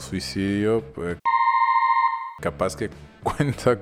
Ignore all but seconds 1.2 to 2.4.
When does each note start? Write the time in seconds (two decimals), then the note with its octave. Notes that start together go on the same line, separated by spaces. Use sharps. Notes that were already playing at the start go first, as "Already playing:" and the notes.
1.25 A#5 C6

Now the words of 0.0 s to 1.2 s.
suicidio, pues,